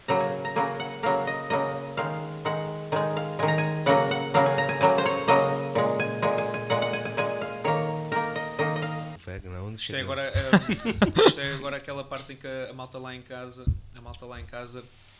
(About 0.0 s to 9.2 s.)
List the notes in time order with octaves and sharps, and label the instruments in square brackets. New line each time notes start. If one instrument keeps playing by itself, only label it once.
[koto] C#3 F#3 A#3 A#5
G#5
A#5
C#3 F#3 A#3 G#5
F#5
C#3 F#3 A#3 F5
D#5
C#3 F#3 A#3 D#5
D#3 G#3 F5
D#3 G#3 F#5
D#3 G#3 G#5
F5
D#3 G#3 G#5
A#5
G#5
C#3 F#3 A#3 F#5
F#5
C#3 F#3 A#3 F5
G#5
A#5
G#5
C#3 F#3 A#3 G#5
C5
C#5
C#3 F#3 A#3 D#5
A#2 G#3
G#5
A#2 G#3 G#5
G#5
G#5
A#2 G#3 F#5
F#5
G#5
G#5
A#2 G#3 G#5
F5
D#3 A#3 C#5
D#3 A#3 A#4
D#5
D#3 A#3 D#5
D#5
F5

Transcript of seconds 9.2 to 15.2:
vegan, aonde Isto é, agora, eh, isto é agora aquela parte em que a malta lá em casa, a malta lá em casa